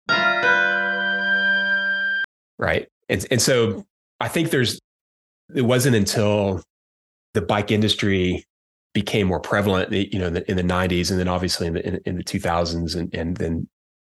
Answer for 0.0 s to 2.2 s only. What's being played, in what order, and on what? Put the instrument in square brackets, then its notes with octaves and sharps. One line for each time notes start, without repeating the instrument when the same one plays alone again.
[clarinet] G3 [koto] F4 A#5 [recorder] E5 [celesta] F6
[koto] B4 [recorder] G6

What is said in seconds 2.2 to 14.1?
right? And and so I think there's it wasn't until the bike industry became more prevalent, you know, in the, in the 90s, and then obviously in the in, in the 2000s, and and then